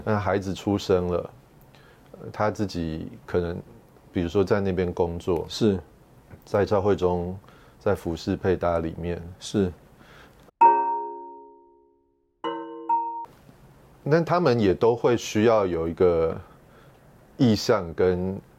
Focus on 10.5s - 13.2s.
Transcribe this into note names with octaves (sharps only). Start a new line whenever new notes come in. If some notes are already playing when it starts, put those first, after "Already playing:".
C#4 F4 G#4 C#5 A#5
E4 A#4 C#5 C6
A#5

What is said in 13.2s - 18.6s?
那他们也都会需要有一个意向跟